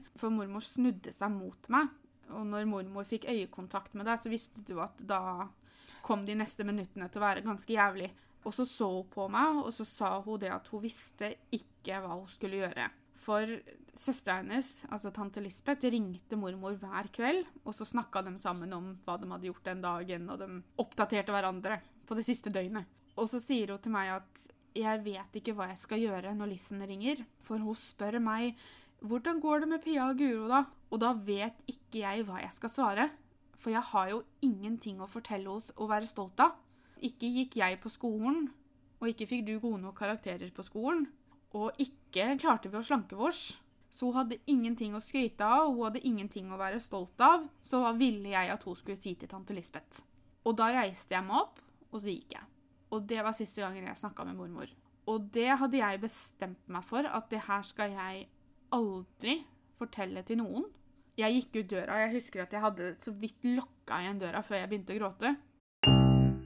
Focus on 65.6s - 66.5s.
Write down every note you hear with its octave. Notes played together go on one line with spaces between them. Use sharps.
C2 F7